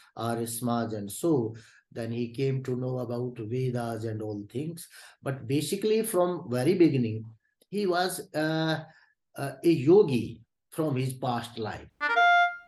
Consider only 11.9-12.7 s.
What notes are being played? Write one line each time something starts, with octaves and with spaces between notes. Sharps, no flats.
D4
A#4
F5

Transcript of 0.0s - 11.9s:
R.S. And so then he came to know about Vedas and all things. But basically, from very beginning, he was uh, uh, a yogi from his past life.